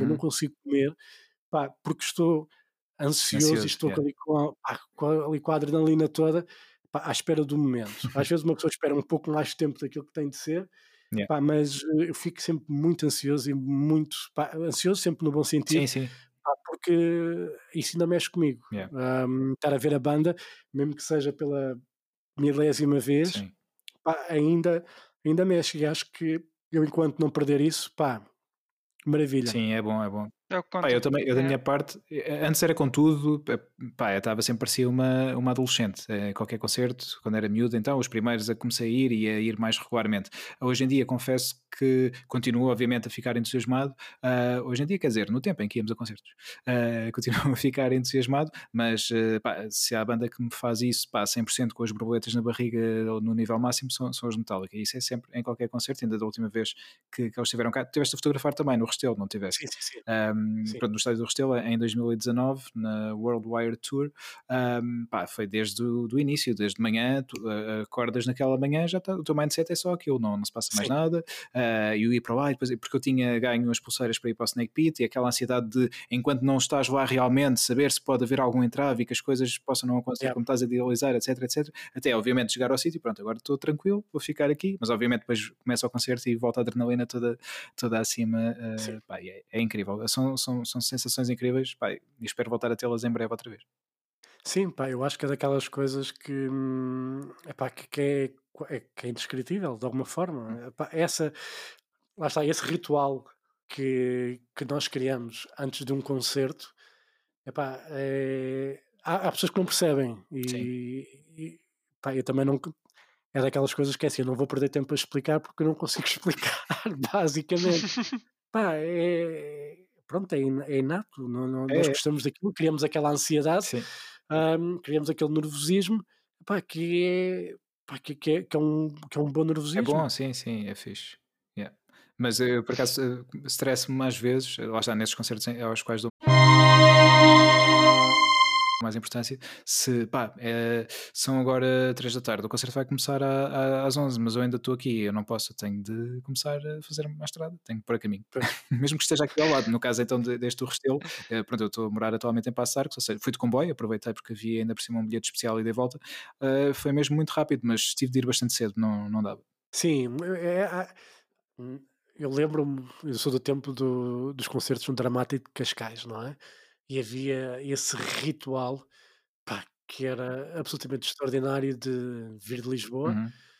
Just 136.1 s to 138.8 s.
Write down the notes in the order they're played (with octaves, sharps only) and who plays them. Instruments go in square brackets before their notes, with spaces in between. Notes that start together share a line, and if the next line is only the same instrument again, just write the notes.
[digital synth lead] C3 [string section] D#4 [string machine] C6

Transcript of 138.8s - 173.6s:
mais importância, se, pá, é, são agora 3 da tarde, o concerto vai começar às 11, mas eu ainda estou aqui, eu não posso, eu tenho de começar a fazer uma estrada, tenho que pôr a caminho. Mesmo que esteja aqui ao lado, no caso então deste Restelo, é, pronto, eu estou a morar atualmente em Passo Arcos, ou seja, fui de comboio, aproveitei porque havia ainda por cima um bilhete especial e de volta, uh, foi mesmo muito rápido, mas tive de ir bastante cedo, não, não dava. Sim, é, é eu lembro-me, eu sou do tempo do, dos concertos no Dramático de Cascais, não é? E havia esse ritual pá, que era absolutamente extraordinário de vir de Lisboa, uhum.